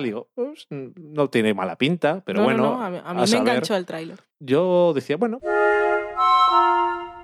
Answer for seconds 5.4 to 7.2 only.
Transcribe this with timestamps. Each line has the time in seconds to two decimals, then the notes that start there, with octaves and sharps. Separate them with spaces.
5.43 F4 G#4 D#5
6.16 F#5 C6 E6
6.50 F4 A#5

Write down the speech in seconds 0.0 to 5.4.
Y digo, pues, no tiene mala pinta, pero No, bueno. no, no, a mí, a mí me saber. enganchó el tráiler. Yo decía, bueno.